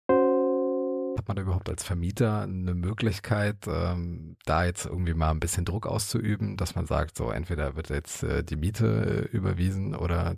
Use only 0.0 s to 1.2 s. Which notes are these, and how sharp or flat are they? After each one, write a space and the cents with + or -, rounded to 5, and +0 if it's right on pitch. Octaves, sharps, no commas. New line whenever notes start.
C#4 +0 F#4 +0 C5 -5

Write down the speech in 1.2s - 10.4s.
Hat man da überhaupt als Vermieter eine Möglichkeit, ähm, da jetzt irgendwie mal ein bisschen Druck auszuüben, dass man sagt, so entweder wird jetzt äh, die Miete äh, überwiesen oder